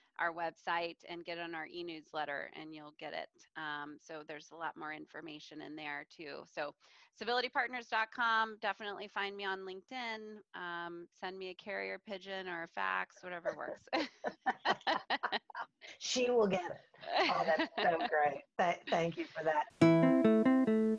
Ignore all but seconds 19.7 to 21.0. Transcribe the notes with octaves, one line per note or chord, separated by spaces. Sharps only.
E3 E4
C4
A3
C4
A3